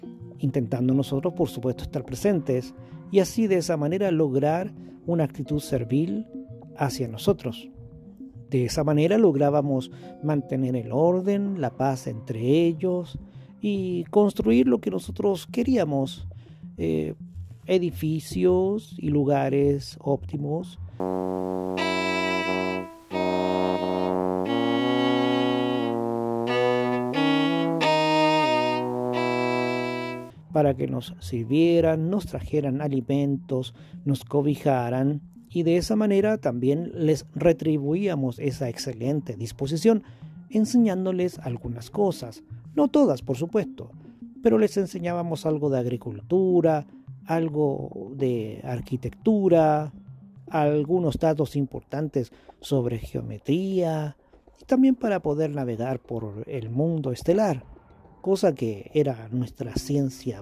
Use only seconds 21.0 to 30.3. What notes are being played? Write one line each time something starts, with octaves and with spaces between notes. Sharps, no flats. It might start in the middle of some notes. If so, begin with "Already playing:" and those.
Already playing: F#2
E4
F#2
F#2 D#4
F#2
A#2 C#4
B2
A#2
B2 B3
D#3 C#4
E3
D#3 D#4
B2
E4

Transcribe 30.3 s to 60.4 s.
para que nos sirvieran, nos trajeran alimentos, nos cobijaran y de esa manera también les retribuíamos esa excelente disposición enseñándoles algunas cosas, no todas por supuesto, pero les enseñábamos algo de agricultura, algo de arquitectura, algunos datos importantes sobre geometría y también para poder navegar por el mundo estelar, cosa que era nuestra ciencia